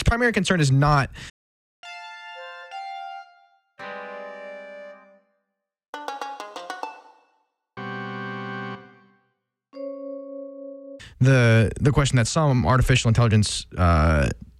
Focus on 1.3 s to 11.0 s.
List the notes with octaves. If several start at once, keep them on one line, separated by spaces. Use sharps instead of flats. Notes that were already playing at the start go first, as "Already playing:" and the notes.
F5 A5
C5
F5 G5
G3 G#3 C4 B4 D5
D4
C#4
C#4
G#3
F3
F#4
A5
B2 G3 C4 G4 F#5 C#6
C#4 C5 C#5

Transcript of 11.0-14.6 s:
the the question that some artificial intelligence uh